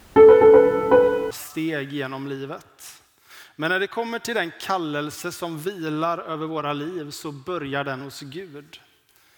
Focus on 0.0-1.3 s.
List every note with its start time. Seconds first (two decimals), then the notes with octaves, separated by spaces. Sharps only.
0.16 A4
0.29 B4
0.41 A4
0.54 B4
0.91 B4